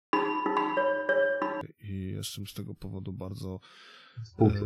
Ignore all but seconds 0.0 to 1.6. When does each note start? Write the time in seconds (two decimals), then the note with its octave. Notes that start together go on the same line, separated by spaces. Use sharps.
0.13 D#4 B5
0.46 D#4
0.57 B5
0.77 C#5
1.09 C#5
1.42 D#4 B5